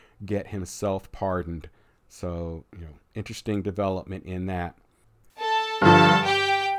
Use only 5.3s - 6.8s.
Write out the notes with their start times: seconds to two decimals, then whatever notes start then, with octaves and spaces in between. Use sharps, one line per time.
5.39 A4 A5
5.81 G2 D3 F3 A4 A5
6.24 G4 G5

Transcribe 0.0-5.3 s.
get himself pardoned. So, you know, interesting development in that.